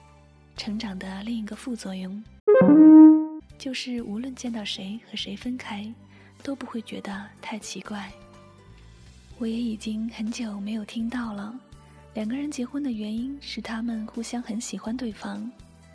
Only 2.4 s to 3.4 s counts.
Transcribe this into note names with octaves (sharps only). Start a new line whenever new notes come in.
G#4
C5
F#3
D4
D#4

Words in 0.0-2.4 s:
成长的另一个副作用，